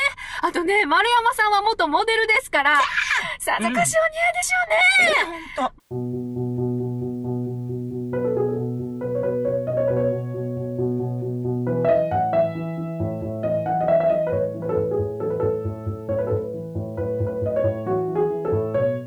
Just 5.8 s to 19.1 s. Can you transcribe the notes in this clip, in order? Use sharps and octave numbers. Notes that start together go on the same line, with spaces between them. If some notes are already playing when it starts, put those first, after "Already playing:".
B2
B2
B2
B2
B2
B2
B2
B2
B2
B2
B2 B4
A4
B2 G#4
A4
B2
B2
B2 B4
C#5
B2 B4
B2 C#5
B2 D#5
C#5
B2 B4
C#5
B2
B2
B2
B2
B2
B2
B2
E3 B4
E5
E3 D#5
A2 F#5
E3 E5
E3
E3
A2
A2
E3 D#5
E3 F#5
D#5
E3 E5
E5
E3 D#5
B4
A2 C#5
E3
B4
A4
A2 B4
G#4
A2
E3 A4
B4
A2 A4
A2
A2
A2 C#5
B4
A4
A2 B4
E3
A2
A2 B4
A2
B4
A2 D#5
C#5
A2
E3 F#4
E3
G#4
E3
A4
A2
B2 C#5